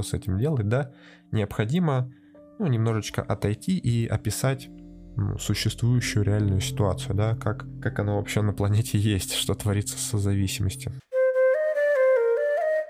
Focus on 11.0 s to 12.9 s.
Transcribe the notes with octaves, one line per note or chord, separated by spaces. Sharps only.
C5
C5
D#5
D5
C5
A#4
D5
F5
D#5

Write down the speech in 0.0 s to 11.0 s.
с этим делать, да, необходимо ну, немножечко отойти и описать существующую реальную ситуацию, да, как, как оно вообще на планете есть, что творится с созависимостью.